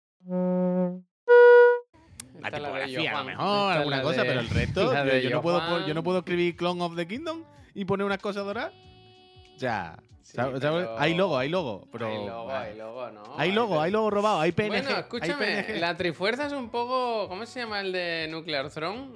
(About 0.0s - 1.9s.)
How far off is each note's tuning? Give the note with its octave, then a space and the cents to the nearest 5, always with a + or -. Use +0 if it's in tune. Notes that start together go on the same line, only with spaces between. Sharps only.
F#3 -35
B4 -35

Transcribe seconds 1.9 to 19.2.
La Está tipografía, a lo mejor, está alguna cosa, de- pero el resto, yo, no puedo, yo no puedo escribir Clone of the Kingdom y poner unas cosas doradas. Sea, Sí, ¿sabes? pero- hay logo, hay logo. Pero, hay logo, hay logo, ¿no? Hay logo, hay logo robado, hay PNG. Bueno, hay escúchame, PNG. la Trifuerza es un poco. ¿Cómo se llama el de Nuclear Throne?